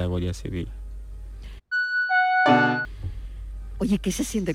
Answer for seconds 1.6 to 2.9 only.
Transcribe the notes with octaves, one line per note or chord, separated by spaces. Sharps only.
F#6
F#5
B2 D3 D5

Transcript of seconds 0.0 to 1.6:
Guardia Civil.